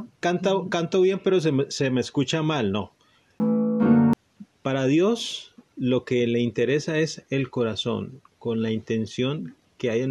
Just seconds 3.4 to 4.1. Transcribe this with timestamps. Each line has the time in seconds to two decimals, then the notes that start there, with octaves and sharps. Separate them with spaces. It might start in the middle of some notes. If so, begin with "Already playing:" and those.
Already playing: E3 A3 C#4 E4
3.80 F#2 D3 F#3 A#3 D#4